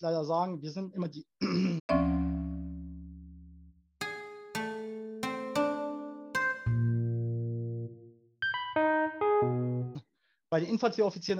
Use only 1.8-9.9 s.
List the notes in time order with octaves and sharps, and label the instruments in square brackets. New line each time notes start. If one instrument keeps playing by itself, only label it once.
[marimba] D2 F3 C4 C#4 D5 E5
[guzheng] G#4
A3
C4
D4
C5
[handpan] A#2
[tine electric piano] G6
B5
D#4
G#4
B2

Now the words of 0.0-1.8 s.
leider sagen, wir sind immer die,